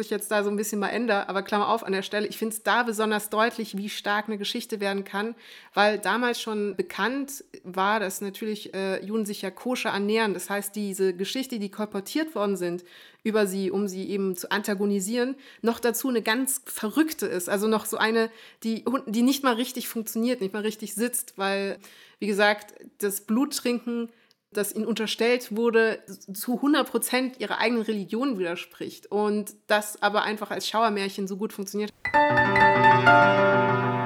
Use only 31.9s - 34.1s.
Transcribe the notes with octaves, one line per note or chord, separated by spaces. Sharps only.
B6
D4 A5 A6
B2
A5 A6
G3
B6
G3 A5 A6
B2
A5 A6
B2
D4 F5 F6
G3
G3
B2
B2
B2